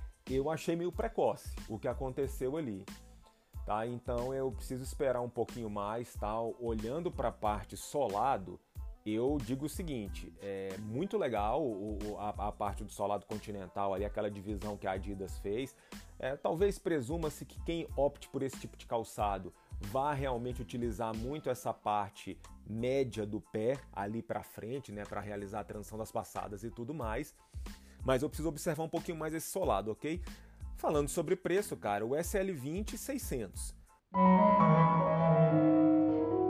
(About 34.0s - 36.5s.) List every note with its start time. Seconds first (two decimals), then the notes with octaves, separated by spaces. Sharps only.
34.14 F#3 B5
34.25 A#5
34.37 G#3 B5
34.48 B5
34.60 E3 C#6
34.67 D#3
34.75 E3 B5
34.90 A#5
35.00 C#5
35.05 E3 D#5
35.20 E5
35.28 D#3
35.36 E5
35.51 G#2
36.08 A#4
36.19 E4
36.31 F#4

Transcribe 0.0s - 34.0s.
eu achei meio precoce o que aconteceu ali. Tá? Então eu preciso esperar um pouquinho mais, tá? Olhando para a parte solado, eu digo o seguinte: é muito legal o, a, a, parte do solado continental, ali, aquela divisão que a Adidas fez. É, talvez presuma-se que quem opte por esse tipo de calçado vá realmente utilizar muito essa parte média do pé ali para frente, né, para realizar a transição das passadas e tudo mais. Mas eu preciso observar um pouquinho mais esse solado, ok? Falando sobre preço, cara, o SL20 600.